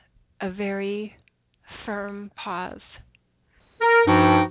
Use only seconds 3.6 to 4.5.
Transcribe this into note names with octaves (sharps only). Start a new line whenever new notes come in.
A#4
G2 F3 D#4 F#4 G5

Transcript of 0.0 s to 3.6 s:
a very firm pause